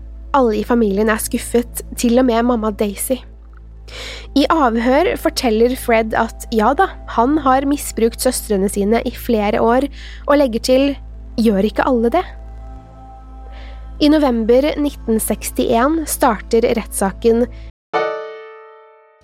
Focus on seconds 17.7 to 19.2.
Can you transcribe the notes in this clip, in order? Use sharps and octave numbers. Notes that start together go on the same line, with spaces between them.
A4 D5 D#5 F#5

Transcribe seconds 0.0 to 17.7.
Alle i familien er skuffet, til og med mamma Daisy. I avhør forteller Fred at ja da, han har misbrukt søstrene sine i flere år, og legger til gjør ikke alle det? I november 1961 starter rettssaken,